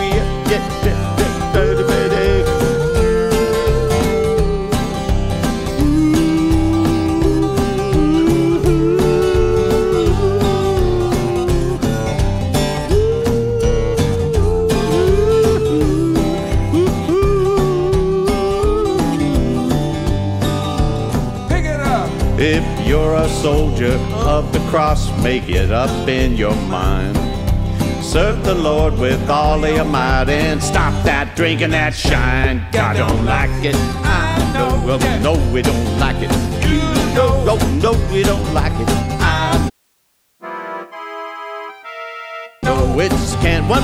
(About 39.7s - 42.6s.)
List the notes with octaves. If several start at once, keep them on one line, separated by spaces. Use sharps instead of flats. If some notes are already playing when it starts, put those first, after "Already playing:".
F3 G3 A#3 B3 E4 F4
E4 G#4 C6
G5
A#4 E5 F5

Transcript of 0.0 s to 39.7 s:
yeah, yeah, yeah, If you're a soldier of the cross, make it up in your mind. Serve the Lord with all of your might and stop that drinking that shine. God don't like it. I know. Well, no, we don't like it. You know. No, no, we don't like it. I